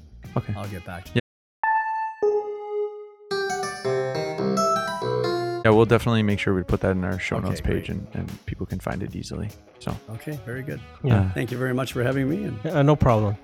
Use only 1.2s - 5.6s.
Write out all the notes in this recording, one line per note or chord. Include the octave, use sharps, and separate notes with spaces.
A5
G#4
G4
F#5
D5
C3
D#3
C2
E5
G5
B5
B1
F4